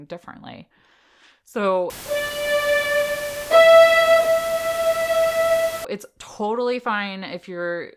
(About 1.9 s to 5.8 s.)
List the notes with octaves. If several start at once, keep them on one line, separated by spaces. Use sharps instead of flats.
D5
E5
E5